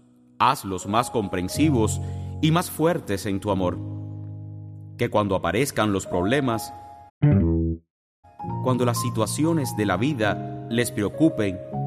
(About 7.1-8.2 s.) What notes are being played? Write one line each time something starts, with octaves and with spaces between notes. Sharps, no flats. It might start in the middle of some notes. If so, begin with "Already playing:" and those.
D3
G2
E2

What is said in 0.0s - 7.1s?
hazlos más comprensivos y más fuertes en tu amor. Que cuando aparezcan los problemas,